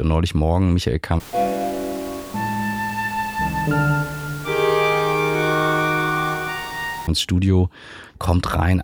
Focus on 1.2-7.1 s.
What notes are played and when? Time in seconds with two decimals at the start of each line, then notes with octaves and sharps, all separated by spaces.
1.33 G3 C#4 E4 F#4 B4 F5
2.34 A2 G#3 A5
3.39 C2 D#3
3.67 D3 F6
4.45 D#3 G4 G#4 D6
5.33 F#4
6.48 A#5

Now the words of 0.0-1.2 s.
Und neulich morgen, Michael kam